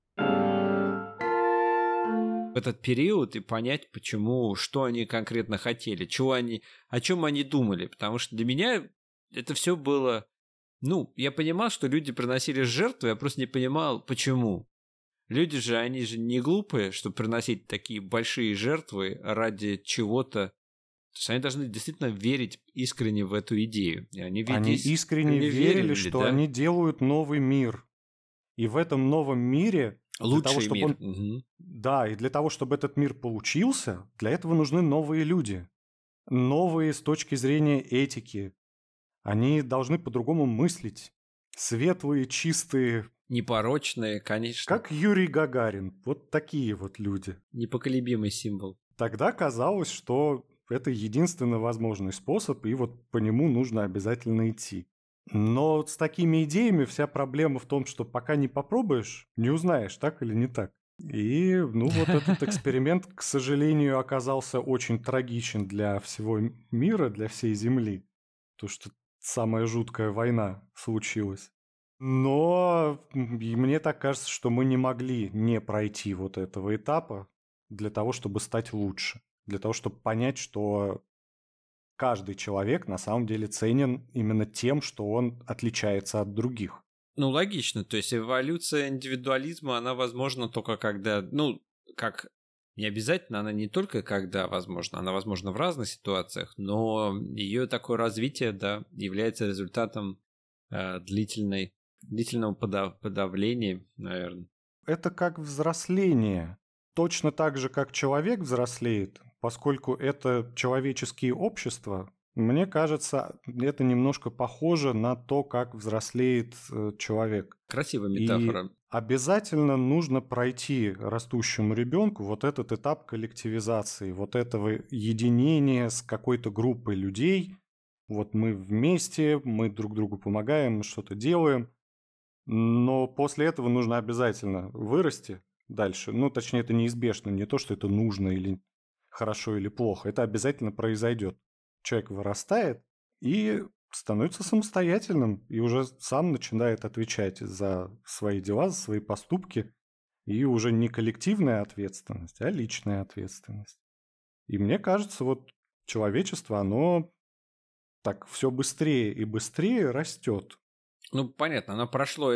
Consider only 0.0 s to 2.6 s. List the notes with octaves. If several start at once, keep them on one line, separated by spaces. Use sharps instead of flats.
G#2 C#3 G3 B3 A4 F5
F4 A#4 A5 B6
A3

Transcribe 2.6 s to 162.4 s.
этот период и понять, почему, что они конкретно хотели, чего они, о чем они думали. Потому что для меня это все было ну, я понимал, что люди приносили жертвы, я просто не понимал, почему. Люди же, они же не глупые, чтобы приносить такие большие жертвы ради чего-то. То есть они должны действительно верить искренне в эту идею. И они, они искренне верили, верили, что да? они делают новый мир. И в этом новом мире Лучший того, чтобы мир. Он... Угу. Да, и для того, чтобы этот мир получился, для этого нужны новые люди. Новые с точки зрения этики, они должны по-другому мыслить. Светлые, чистые. Непорочные, конечно. Как Юрий Гагарин. Вот такие вот люди. Непоколебимый символ. Тогда казалось, что это единственный возможный способ, и вот по нему нужно обязательно идти. Но с такими идеями вся проблема в том, что пока не попробуешь, не узнаешь, так или не так. И, ну, вот этот эксперимент, к сожалению, оказался очень трагичен для всего мира, для всей Земли. То, что самая жуткая война случилась. Но мне так кажется, что мы не могли не пройти вот этого этапа для того, чтобы стать лучше. Для того, чтобы понять, что каждый человек на самом деле ценен именно тем, что он отличается от других. Ну, логично. То есть эволюция индивидуализма, она возможна только когда, ну, как не обязательно, она не только когда возможно, она возможна в разных ситуациях, но ее такое развитие, да, является результатом э, длительной, длительного подав, подавления, наверное. Это как взросление. Точно так же, как человек взрослеет, поскольку это человеческие общества, мне кажется, это немножко похоже на то, как взрослеет э, человек. Красивая метафора. И обязательно нужно пройти растущему ребенку вот этот этап коллективизации, вот этого единения с какой-то группой людей. Вот мы вместе, мы друг другу помогаем, мы что-то делаем. Но после этого нужно обязательно вырасти дальше. Ну, точнее, это неизбежно. Не то, что это нужно или хорошо или плохо. Это обязательно произойдет человек вырастает и становится самостоятельным и уже сам начинает отвечать за свои дела, за свои поступки И уже не коллективная ответственность, а личная ответственность. И мне кажется, вот человечество, оно так все быстрее и быстрее растет. Ну, понятно, оно прошло